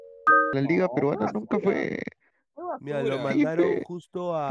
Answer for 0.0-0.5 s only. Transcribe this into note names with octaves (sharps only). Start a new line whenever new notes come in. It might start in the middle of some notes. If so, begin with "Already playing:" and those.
Already playing: A#4 C#5
D#4 A#4 C#5 D#6 G6